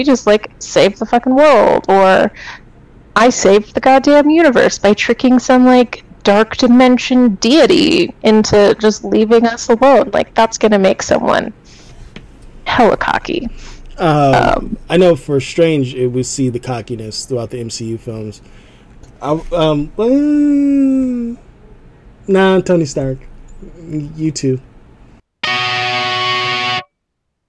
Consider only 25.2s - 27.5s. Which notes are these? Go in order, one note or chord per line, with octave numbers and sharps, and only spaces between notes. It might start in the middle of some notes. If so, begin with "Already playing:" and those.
F#4 D#5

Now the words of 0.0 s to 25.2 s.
just like saved the fucking world or I saved the goddamn universe by tricking some like dark dimension deity into just leaving us alone. Like that's gonna make someone hella cocky. Um, Um, I know for Strange, it we see the cockiness throughout the MCU films. I, um, well, nah, Tony Stark, you too,